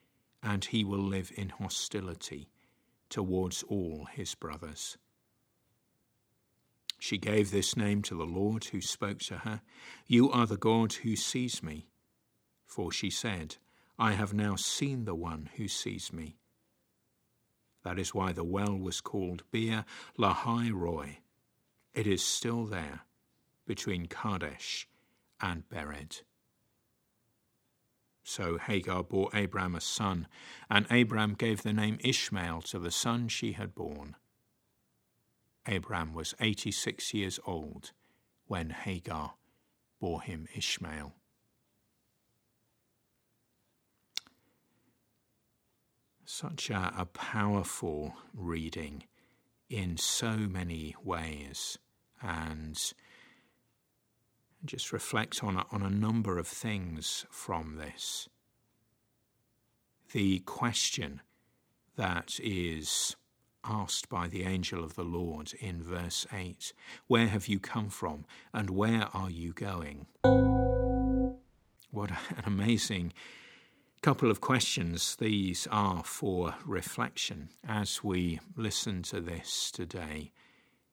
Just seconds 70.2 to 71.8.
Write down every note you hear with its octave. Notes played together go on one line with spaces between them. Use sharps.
G#1 C4 B4 F#5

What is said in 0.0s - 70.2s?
And he will live in hostility towards all his brothers. She gave this name to the Lord who spoke to her You are the God who sees me. For she said, I have now seen the one who sees me. That is why the well was called Beer Lahai Roi. It is still there between Kadesh and Bered. So Hagar bore Abram a son, and Abram gave the name Ishmael to the son she had borne. Abram was 86 years old when Hagar bore him Ishmael. Such a, a powerful reading in so many ways, and just reflect on a, on a number of things from this. The question that is asked by the angel of the Lord in verse 8 Where have you come from and where are you going?